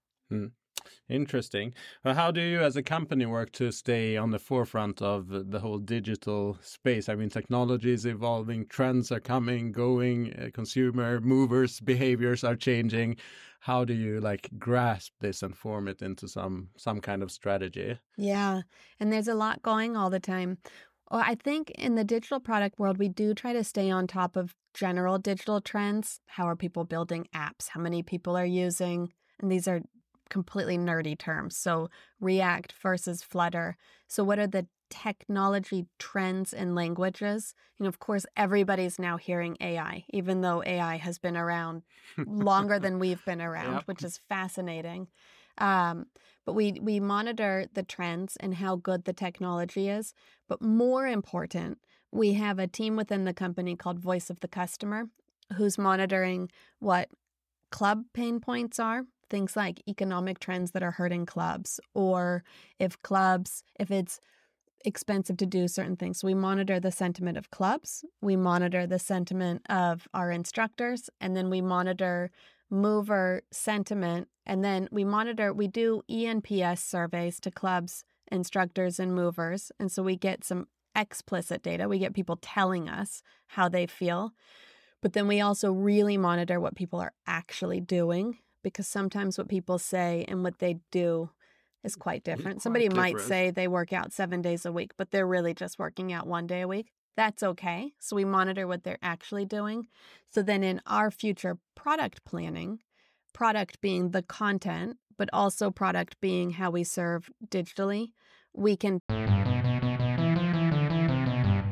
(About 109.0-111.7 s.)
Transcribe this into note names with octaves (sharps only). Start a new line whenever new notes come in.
A2
G2
B2
B2
B2
B2
E3
F3
E3
D3
E3
C3
B2
G2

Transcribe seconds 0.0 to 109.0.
Hmm. Interesting. Well, how do you, as a company, work to stay on the forefront of the whole digital space? I mean, technology is evolving, trends are coming, going, uh, consumer movers' behaviors are changing. How do you like grasp this and form it into some some kind of strategy? Yeah, and there's a lot going all the time. Well, I think in the digital product world, we do try to stay on top of general digital trends. How are people building apps? How many people are using? And these are completely nerdy terms. So, React versus Flutter. So, what are the technology trends and languages? You know, of course, everybody's now hearing AI, even though AI has been around longer than we've been around, yep. which is fascinating. Um, but we we monitor the trends and how good the technology is. But more important, we have a team within the company called Voice of the Customer, who's monitoring what club pain points are things like economic trends that are hurting clubs, or if clubs, if it's expensive to do certain things. So we monitor the sentiment of clubs, we monitor the sentiment of our instructors, and then we monitor mover sentiment. And then we monitor, we do ENPS surveys to clubs, instructors, and movers. And so we get some explicit data. We get people telling us how they feel. But then we also really monitor what people are actually doing because sometimes what people say and what they do is mm, quite different. Quite Somebody different. might say they work out seven days a week, but they're really just working out one day a week. That's okay. So we monitor what they're actually doing. So then in our future product planning, product being the content, but also product being how we serve digitally, we can